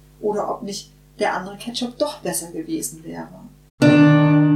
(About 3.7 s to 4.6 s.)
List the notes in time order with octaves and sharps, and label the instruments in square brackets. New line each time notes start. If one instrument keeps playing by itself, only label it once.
[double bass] D#3 [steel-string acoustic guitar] D4